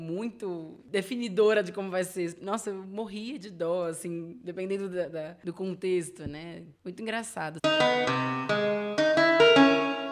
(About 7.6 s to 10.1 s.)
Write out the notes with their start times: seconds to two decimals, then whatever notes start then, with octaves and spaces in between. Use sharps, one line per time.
7.64 D#4
7.80 B3
8.07 C3
8.49 G#3
8.98 D#4
9.17 E4
9.40 A#4
9.56 C#4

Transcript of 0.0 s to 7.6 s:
Muito definidora de como vai ser. Nossa, eu morria de dó, assim, dependendo da, da, do contexto, né? Muito engraçado.